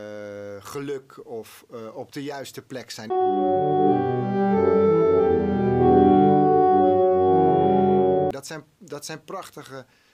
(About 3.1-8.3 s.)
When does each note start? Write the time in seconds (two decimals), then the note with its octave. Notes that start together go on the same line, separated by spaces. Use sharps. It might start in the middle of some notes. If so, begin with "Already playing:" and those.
Already playing: F#4
3.20 G2
3.36 F#3
3.52 D3
3.69 G2
3.85 B2 G4
4.01 B2
4.18 G3
4.34 G3
4.50 F#2 A4
4.67 G3
4.83 E3
4.99 F#2
5.15 E2 G4
5.32 G3
5.48 B2
5.64 E2
5.80 G2 F#4
5.96 G3
6.13 D3
6.29 G2
6.45 G2
6.62 G2
6.78 F#3
6.94 F#3
7.10 F#2
7.26 E3
7.43 C#3
7.59 G3
7.75 F#2
7.91 F#3
8.08 D3